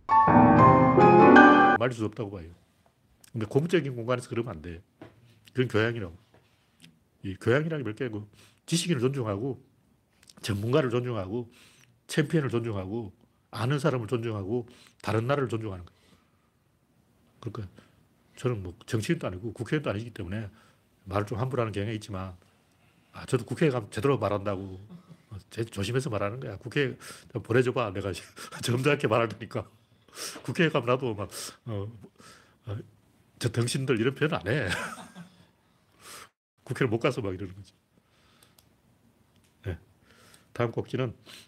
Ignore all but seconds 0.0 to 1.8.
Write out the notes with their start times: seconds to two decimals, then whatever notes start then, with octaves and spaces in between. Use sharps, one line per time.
0.09 A5 C#6
0.27 A#1 E2 A2 D#3
0.58 C3 C6
0.97 F3 G#3 G#4 G#5 D#7
1.20 B3 C#4 D4 F#4 A4
1.35 G5 D6 F#6 G6